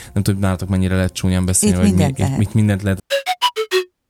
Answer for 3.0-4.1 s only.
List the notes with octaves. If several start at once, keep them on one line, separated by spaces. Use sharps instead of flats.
C#5
F#5
B5
A4
F#4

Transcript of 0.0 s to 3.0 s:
Nem tudom, nálatok mennyire lehet csúnyán beszélni, Itt vagy mindent mi, lehet. itt mindent lehet.